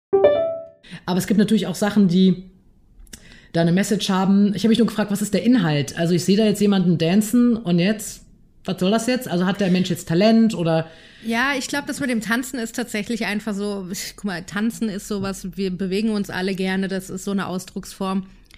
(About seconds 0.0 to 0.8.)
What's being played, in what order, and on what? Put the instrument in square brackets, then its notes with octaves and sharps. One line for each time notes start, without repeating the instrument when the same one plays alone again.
[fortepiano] G4
D5
E5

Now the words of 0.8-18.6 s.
Aber es gibt natürlich auch Sachen, die da eine Message haben. Ich habe mich nur gefragt, was ist der Inhalt? Also ich sehe da jetzt jemanden dancen und jetzt, was soll das jetzt? Also hat der Mensch jetzt Talent oder? Ja, ich glaube, das mit dem Tanzen ist tatsächlich einfach so, guck mal, Tanzen ist sowas, wir bewegen uns alle gerne, das ist so eine Ausdrucksform.